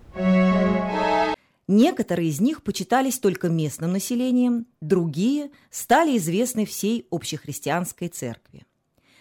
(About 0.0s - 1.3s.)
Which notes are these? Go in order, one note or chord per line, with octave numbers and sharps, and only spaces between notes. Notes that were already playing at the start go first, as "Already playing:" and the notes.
F#3 F#4 C#5 E5
G#3
D#4 A4 E5 G#5